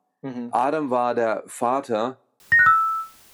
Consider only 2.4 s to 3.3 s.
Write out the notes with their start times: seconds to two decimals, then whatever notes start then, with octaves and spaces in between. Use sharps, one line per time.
2.52 A#6
2.59 F#6
2.66 E6